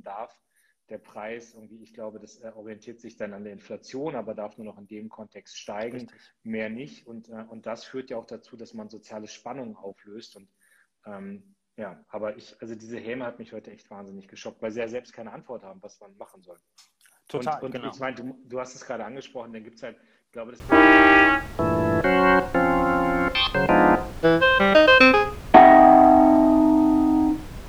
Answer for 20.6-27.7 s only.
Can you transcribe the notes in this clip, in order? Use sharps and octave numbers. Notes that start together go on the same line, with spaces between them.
C#4 D#4 E4 G4 A#4
G2 A#2 E3 A3 E4
F#3 C#4 F#4 C5
F3 C4 C#4 F4
G5 A5 C6 C#6 D#6
C#3 F#3 C5
F3 G#3 B3 D4 D#4 F4
E3
C5
G3
D#4
C5
C4
G#4
C4 D#4 D#5 E5 F#5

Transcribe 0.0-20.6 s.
darf der Preis irgendwie, ich glaube, das äh, orientiert sich dann an der Inflation, aber darf nur noch in dem Kontext steigen, Richtig. mehr nicht. Und, äh, und das führt ja auch dazu, dass man soziale Spannungen auflöst. Und ähm, ja, aber ich, also diese Häme hat mich heute echt wahnsinnig geschockt, weil sie ja selbst keine Antwort haben, was man machen soll. Total, und, und genau. ich meine, du, du, hast es gerade angesprochen, dann gibt es halt, ich glaube, das